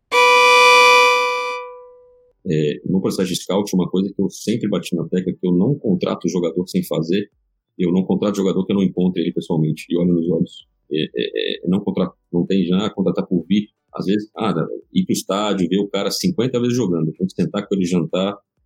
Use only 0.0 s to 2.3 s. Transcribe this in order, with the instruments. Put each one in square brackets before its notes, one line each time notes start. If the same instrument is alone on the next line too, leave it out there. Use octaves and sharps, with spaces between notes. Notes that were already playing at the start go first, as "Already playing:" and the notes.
[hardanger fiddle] B4 D6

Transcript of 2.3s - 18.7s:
no processo de scout, uma coisa que eu sempre bati na tecla, que eu não contrato jogador sem fazer, eu não contrato jogador que eu não encontre ele pessoalmente e olho nos olhos. não contrato, não tem já contratar por vir às vezes, ah, ir pro estádio, ver o cara 50 vezes jogando, tem que sentar com ele jantar,